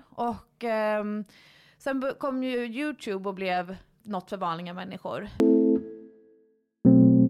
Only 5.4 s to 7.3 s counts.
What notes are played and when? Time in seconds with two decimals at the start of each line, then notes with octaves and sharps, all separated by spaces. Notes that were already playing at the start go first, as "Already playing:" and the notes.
Already playing: A3 C4 E4 A4
6.85 B2 F#3 A3 C4